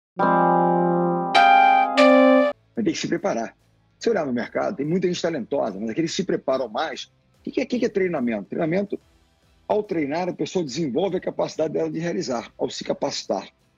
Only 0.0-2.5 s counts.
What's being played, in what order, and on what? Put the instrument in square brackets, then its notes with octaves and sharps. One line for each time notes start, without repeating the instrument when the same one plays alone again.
[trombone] F3 [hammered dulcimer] G3 G#3 C4
[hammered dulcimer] G#4 F5 [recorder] G5
[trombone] C4 [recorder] D5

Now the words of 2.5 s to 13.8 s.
mas tem que se preparar. Se olhar no mercado, tem muita gente talentosa, mas aqueles que se preparam mais. O que é, que é treinamento? Treinamento, ao treinar, a pessoa desenvolve a capacidade dela de realizar, ao se capacitar.